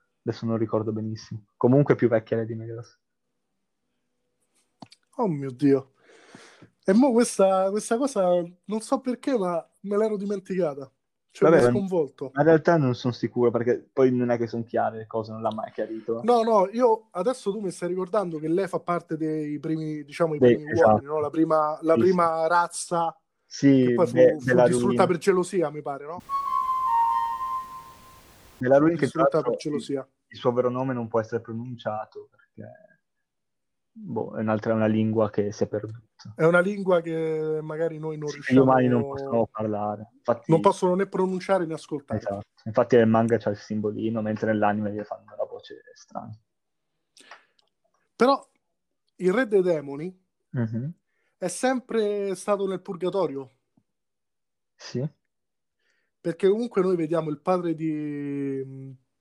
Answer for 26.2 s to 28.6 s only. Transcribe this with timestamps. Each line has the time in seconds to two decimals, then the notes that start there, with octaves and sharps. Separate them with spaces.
26.29 C#6
26.45 C6
26.62 C6
26.86 A#5
27.10 C6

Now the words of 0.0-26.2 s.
Adesso non ricordo benissimo. Comunque più vecchia di Megas. Oh mio Dio. E mo questa, questa cosa non so perché, ma me l'ero dimenticata. Cioè, Vabbè, sconvolto. In realtà non sono sicuro perché poi non è che sono chiare le cose, non l'ha mai chiarito. No, no, io adesso tu mi stai ricordando che lei fa parte dei primi, diciamo, i primi Beh, esatto. uomini, no? la prima, la sì, prima sì. razza sì, che poi fu, be- fu distrutta per gelosia, mi pare, no?